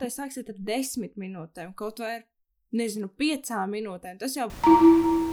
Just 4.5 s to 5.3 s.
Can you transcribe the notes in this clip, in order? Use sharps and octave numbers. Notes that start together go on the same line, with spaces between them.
E4 A#5